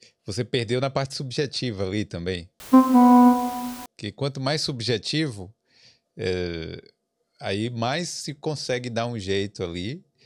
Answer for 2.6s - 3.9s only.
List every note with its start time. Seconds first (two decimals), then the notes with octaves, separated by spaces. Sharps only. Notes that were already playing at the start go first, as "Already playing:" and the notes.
2.73 C4
2.94 B3